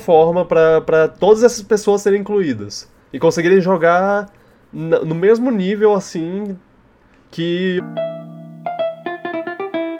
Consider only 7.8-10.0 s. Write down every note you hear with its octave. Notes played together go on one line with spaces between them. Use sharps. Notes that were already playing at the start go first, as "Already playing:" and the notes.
Already playing: E3 A#3 D4
E5
F5
E5
F4
F4
E4
F4
G4
E4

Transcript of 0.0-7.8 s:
forma para todas essas pessoas serem incluídas e conseguirem jogar no mesmo nível assim que